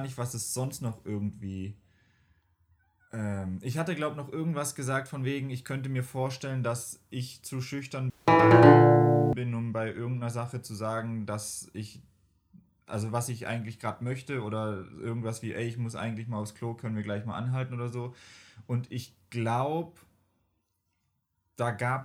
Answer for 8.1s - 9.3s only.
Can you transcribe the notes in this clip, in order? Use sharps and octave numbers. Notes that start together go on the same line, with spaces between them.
E3
A2
A#2
D3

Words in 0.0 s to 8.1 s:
nicht, was es sonst noch irgendwie. Ähm, ich hatte, glaube noch irgendwas gesagt von wegen, ich könnte mir vorstellen, dass ich zu schüchtern